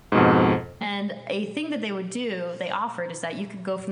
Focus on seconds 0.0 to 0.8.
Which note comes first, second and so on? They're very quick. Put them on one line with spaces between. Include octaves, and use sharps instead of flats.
G#2 B2 F2